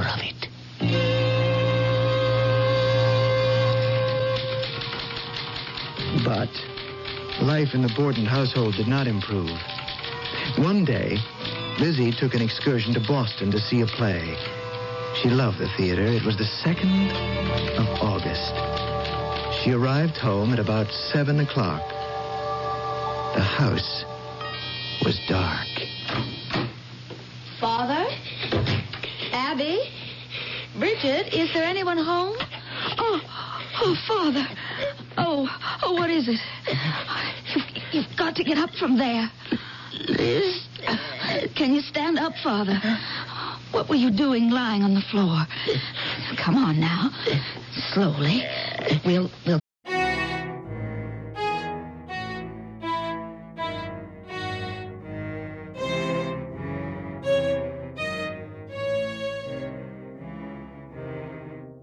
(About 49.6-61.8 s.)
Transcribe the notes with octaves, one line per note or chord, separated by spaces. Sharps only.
C#2 C3 E3 F#4
A1 G#2 D#3
E2 D#3 G#4
A1 A2 E3 F#4
A1 A2 E3 E4
G#1 F#2 D#3 E4
G#1 F#2 D#3 F#4
G#1 F#2 D#3
C#2 C3 E3 C5
G#1 F#2 C#3 E3
E2 C3 E3 C#5
G#1 F#2 D#3 D#5
A1 A2 E3 C#5
C2 C3 D#3
C#2 C#3 E3
E2 C3 D#3